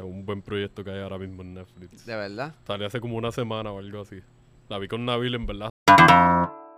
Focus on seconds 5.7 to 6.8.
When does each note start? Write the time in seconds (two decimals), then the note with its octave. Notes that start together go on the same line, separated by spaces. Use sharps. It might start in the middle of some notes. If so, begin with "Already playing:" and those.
5.88 G2
5.98 E2
6.08 F2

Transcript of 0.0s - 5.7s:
Es un buen proyecto que hay ahora mismo en Netflix. De verdad. Salió hace como una semana o algo así. La vi con Nabil, en verdad.